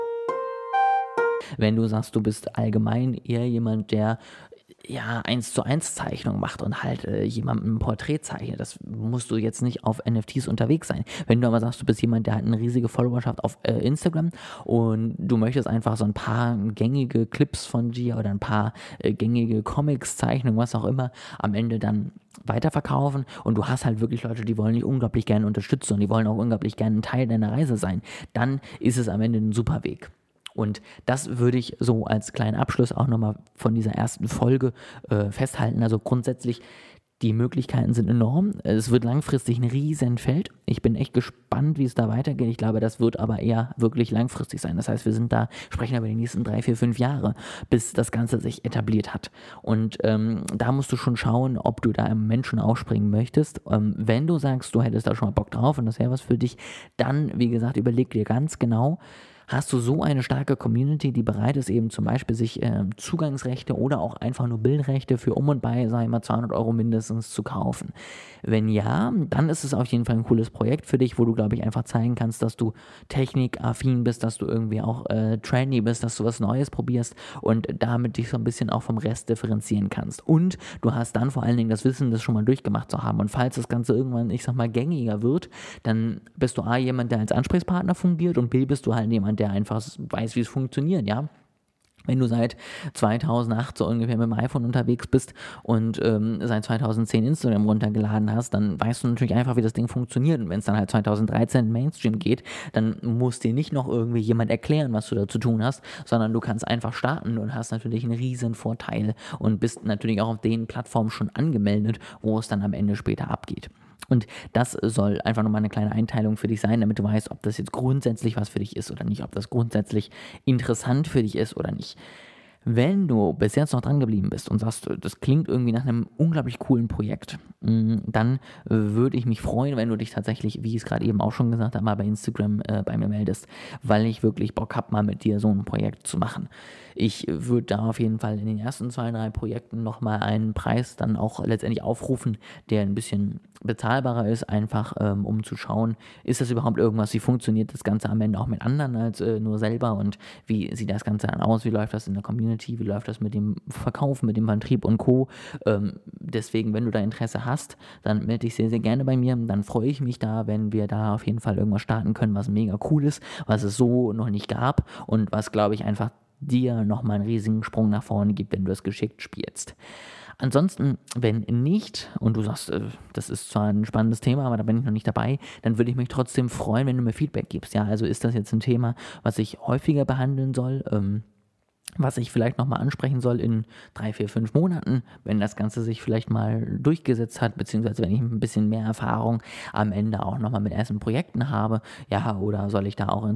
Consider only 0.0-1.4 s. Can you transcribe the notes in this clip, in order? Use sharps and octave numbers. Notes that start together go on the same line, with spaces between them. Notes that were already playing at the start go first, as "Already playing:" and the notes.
Already playing: A#4
C5
G5
A#4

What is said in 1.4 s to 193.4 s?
Wenn du sagst, du bist allgemein eher jemand, der ja, eins zu eins Zeichnung macht und halt äh, jemandem ein Porträt zeichnet. Das musst du jetzt nicht auf NFTs unterwegs sein. Wenn du aber sagst, du bist jemand, der hat eine riesige Followerschaft auf äh, Instagram und du möchtest einfach so ein paar gängige Clips von Gia oder ein paar äh, gängige Comics, Zeichnungen, was auch immer, am Ende dann weiterverkaufen und du hast halt wirklich Leute, die wollen dich unglaublich gerne unterstützen und die wollen auch unglaublich gerne ein Teil deiner Reise sein, dann ist es am Ende ein super Weg. Und das würde ich so als kleinen Abschluss auch nochmal von dieser ersten Folge äh, festhalten. Also grundsätzlich, die Möglichkeiten sind enorm. Es wird langfristig ein Riesenfeld. Ich bin echt gespannt, wie es da weitergeht. Ich glaube, das wird aber eher wirklich langfristig sein. Das heißt, wir sind da, sprechen über die nächsten drei, vier, fünf Jahre, bis das Ganze sich etabliert hat. Und ähm, da musst du schon schauen, ob du da im Menschen ausspringen möchtest. Ähm, wenn du sagst, du hättest da schon mal Bock drauf und das wäre was für dich, dann, wie gesagt, überleg dir ganz genau, hast du so eine starke Community, die bereit ist, eben zum Beispiel sich äh, Zugangsrechte oder auch einfach nur Bildrechte für um und bei, sag ich mal, 200 Euro mindestens zu kaufen. Wenn ja, dann ist es auf jeden Fall ein cooles Projekt für dich, wo du, glaube ich, einfach zeigen kannst, dass du technikaffin bist, dass du irgendwie auch äh, trendy bist, dass du was Neues probierst und damit dich so ein bisschen auch vom Rest differenzieren kannst. Und du hast dann vor allen Dingen das Wissen, das schon mal durchgemacht zu haben. Und falls das Ganze irgendwann, ich sag mal, gängiger wird, dann bist du A, jemand, der als Ansprechpartner fungiert und B, bist du halt jemand, der einfach weiß, wie es funktioniert, ja. Wenn du seit 2008 so ungefähr mit dem iPhone unterwegs bist und ähm, seit 2010 Instagram runtergeladen hast, dann weißt du natürlich einfach, wie das Ding funktioniert. Und wenn es dann halt 2013 in Mainstream geht, dann muss dir nicht noch irgendwie jemand erklären, was du da zu tun hast, sondern du kannst einfach starten und hast natürlich einen riesen Vorteil und bist natürlich auch auf den Plattformen schon angemeldet, wo es dann am Ende später abgeht. Und das soll einfach nochmal eine kleine Einteilung für dich sein, damit du weißt, ob das jetzt grundsätzlich was für dich ist oder nicht, ob das grundsätzlich interessant für dich ist oder nicht. Wenn du bis jetzt noch dran geblieben bist und sagst, das klingt irgendwie nach einem unglaublich coolen Projekt, mm, dann würde ich mich freuen, wenn du dich tatsächlich, wie ich es gerade eben auch schon gesagt habe, mal bei Instagram äh, bei mir meldest, weil ich wirklich Bock habe, mal mit dir so ein Projekt zu machen. Ich würde da auf jeden Fall in den ersten zwei, drei Projekten nochmal einen Preis dann auch letztendlich aufrufen, der ein bisschen bezahlbarer ist, einfach ähm, um zu schauen, ist das überhaupt irgendwas, wie funktioniert das Ganze am Ende auch mit anderen als äh, nur selber und wie sieht das Ganze dann aus, wie läuft das in der Community, wie läuft das mit dem Verkaufen, mit dem Vertrieb und Co. Ähm, deswegen, wenn du da Interesse hast, dann melde dich sehr, sehr gerne bei mir, dann freue ich mich da, wenn wir da auf jeden Fall irgendwas starten können, was mega cool ist, was es so noch nicht gab und was, glaube ich, einfach dir nochmal einen riesigen Sprung nach vorne gibt, wenn du es geschickt spielst. Ansonsten, wenn nicht, und du sagst, äh, das ist zwar ein spannendes Thema, aber da bin ich noch nicht dabei, dann würde ich mich trotzdem freuen, wenn du mir Feedback gibst. Ja, also ist das jetzt ein Thema, was ich häufiger behandeln soll? Ähm, was ich vielleicht nochmal ansprechen soll in drei, vier, fünf Monaten, wenn das Ganze sich vielleicht mal durchgesetzt hat, beziehungsweise wenn ich ein bisschen mehr Erfahrung am Ende auch nochmal mit ersten Projekten habe, ja, oder soll ich da auch in